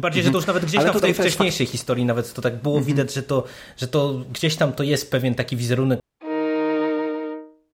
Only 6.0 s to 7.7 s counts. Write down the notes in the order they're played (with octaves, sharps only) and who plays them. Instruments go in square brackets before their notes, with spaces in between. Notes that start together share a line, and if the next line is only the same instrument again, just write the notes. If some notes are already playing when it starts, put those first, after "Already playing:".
[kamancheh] D#4 A#4